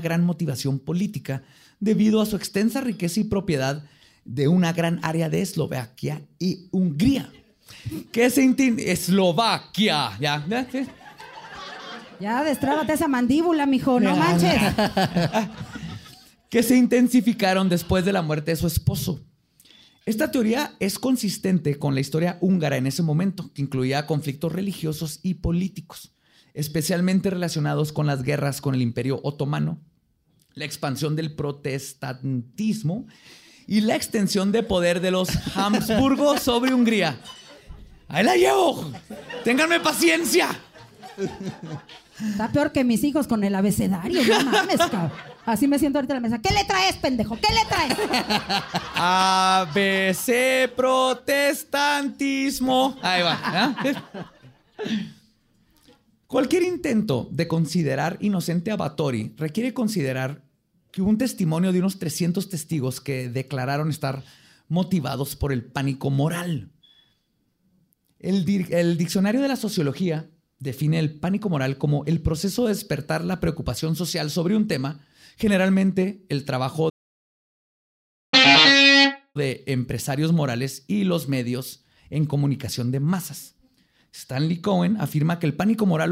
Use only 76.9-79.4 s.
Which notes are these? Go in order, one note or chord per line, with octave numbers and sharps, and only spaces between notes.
C4
C#3
D#3
C#4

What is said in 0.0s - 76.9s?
gran motivación política debido a su extensa riqueza y propiedad de una gran área de Eslovaquia y Hungría. Que se? Eslovaquia, ¿ya? ¿Ya? ¿Sí? Ya, destrábate esa mandíbula, mijo, no manches. que se intensificaron después de la muerte de su esposo. Esta teoría es consistente con la historia húngara en ese momento, que incluía conflictos religiosos y políticos, especialmente relacionados con las guerras con el Imperio Otomano, la expansión del protestantismo y la extensión de poder de los Habsburgo sobre Hungría. ¡Ahí la llevo! ¡Ténganme paciencia! Está peor que mis hijos con el abecedario, no mames, cabrón. Así me siento ahorita en la mesa. ¿Qué le traes, pendejo? ¿Qué le traes? ABC protestantismo. Ahí va. ¿ya? Cualquier intento de considerar inocente a Batori requiere considerar que un testimonio de unos 300 testigos que declararon estar motivados por el pánico moral. El, el diccionario de la sociología define el pánico moral como el proceso de despertar la preocupación social sobre un tema, generalmente el trabajo